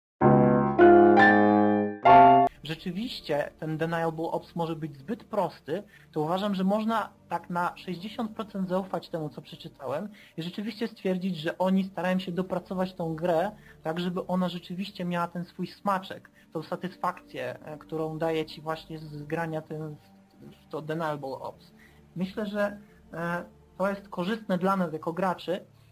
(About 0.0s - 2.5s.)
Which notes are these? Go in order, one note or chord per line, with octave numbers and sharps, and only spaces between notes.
C#2 B2
G#2 F4 F#6
G5 A6
C3 F5 A5 C#6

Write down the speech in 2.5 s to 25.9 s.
rzeczywiście ten Deniable Ops może być zbyt prosty, to uważam, że można tak na 60% zaufać temu, co przeczytałem i rzeczywiście stwierdzić, że oni starają się dopracować tą grę tak, żeby ona rzeczywiście miała ten swój smaczek, tą satysfakcję, e, którą daje Ci właśnie z grania tym, w to Deniable Ops. Myślę, że e, to jest korzystne dla nas jako graczy,